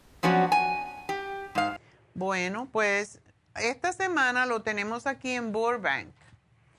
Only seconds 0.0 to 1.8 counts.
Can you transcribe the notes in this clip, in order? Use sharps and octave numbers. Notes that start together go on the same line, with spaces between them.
F3 F#3 B3 C#4 D4 F#4
G#5
G4
G#2 F5